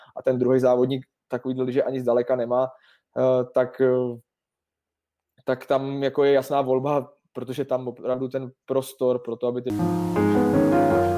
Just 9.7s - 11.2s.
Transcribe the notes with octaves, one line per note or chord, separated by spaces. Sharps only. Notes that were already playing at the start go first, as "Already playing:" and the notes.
Already playing: G#2
F3
G#2 G#3
B3
D#3 C#4
F4
F#2 F4